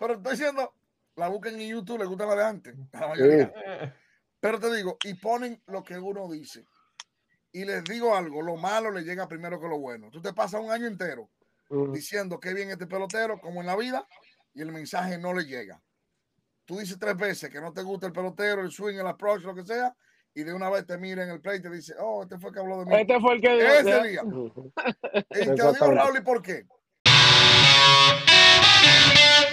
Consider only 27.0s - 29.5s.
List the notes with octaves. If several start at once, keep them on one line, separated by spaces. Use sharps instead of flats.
B2 D3
C#3
E4 F#4
G4 G#4
C#3 D4
D4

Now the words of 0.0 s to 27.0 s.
Pero estoy diciendo, la buscan en YouTube, le gusta la de antes. Pero te digo, y ponen lo que uno dice. Y les digo algo, lo malo le llega primero que lo bueno. Tú te pasas un año entero diciendo que bien este pelotero, como en la vida, y el mensaje no le llega. Tú dices tres veces que no te gusta el pelotero, el swing, el approach, lo que sea, y de una vez te mira en el play y te dice, oh, este fue el que habló de mí. Este fue el que Ese día. y te lo digo, Raúl, ¿y por qué?